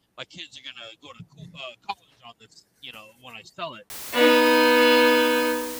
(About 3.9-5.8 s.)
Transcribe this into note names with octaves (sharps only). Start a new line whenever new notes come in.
B3 D#4